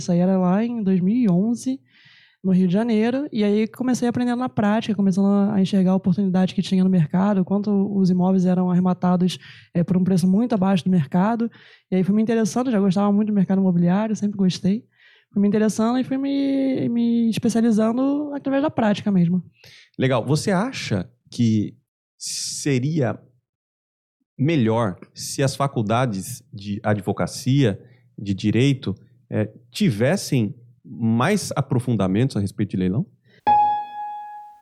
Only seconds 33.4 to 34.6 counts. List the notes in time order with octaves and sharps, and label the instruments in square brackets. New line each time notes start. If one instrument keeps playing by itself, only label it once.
[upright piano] G#5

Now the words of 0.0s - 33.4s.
Isso aí era lá em 2011 no Rio de Janeiro, e aí comecei aprendendo na prática, começando a enxergar a oportunidade que tinha no mercado, quanto os imóveis eram arrematados é, por um preço muito abaixo do mercado, e aí fui me interessando, já gostava muito do mercado imobiliário, sempre gostei, fui me interessando e fui me, me especializando através da prática mesmo. Legal. Você acha que seria melhor se as faculdades de advocacia, de direito, é, tivessem mais aprofundamentos a respeito de leilão?